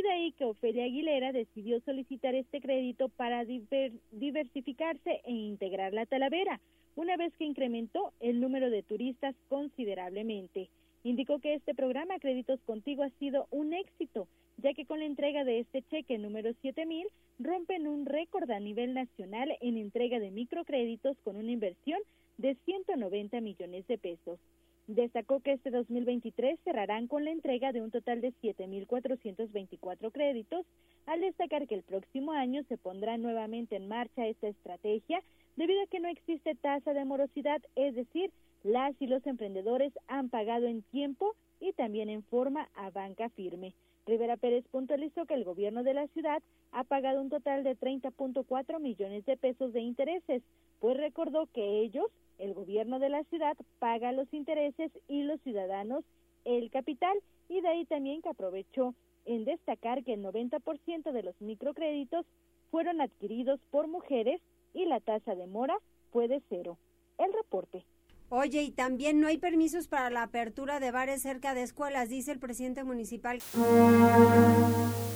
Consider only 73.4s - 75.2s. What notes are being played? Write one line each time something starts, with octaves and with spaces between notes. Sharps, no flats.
G#2 A#3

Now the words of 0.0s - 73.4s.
de ahí que Ofelia Aguilera decidió solicitar este crédito para diver- diversificarse e integrar la Talavera, una vez que incrementó el número de turistas considerablemente. Indicó que este programa Créditos Contigo ha sido un éxito, ya que con la entrega de este cheque número 7000 rompen un récord a nivel nacional en entrega de microcréditos con una inversión de 190 millones de pesos. Destacó que este 2023 cerrarán con la entrega de un total de 7.424 créditos, al destacar que el próximo año se pondrá nuevamente en marcha esta estrategia debido a que no existe tasa de morosidad, es decir, las y los emprendedores han pagado en tiempo y también en forma a banca firme. Rivera Pérez puntualizó que el gobierno de la ciudad ha pagado un total de 30.4 millones de pesos de intereses, pues recordó que ellos, el gobierno de la ciudad, paga los intereses y los ciudadanos el capital, y de ahí también que aprovechó en destacar que el 90% de los microcréditos fueron adquiridos por mujeres y la tasa de mora fue de cero. El reporte. Oye, y también no hay permisos para la apertura de bares cerca de escuelas. Dice el presidente municipal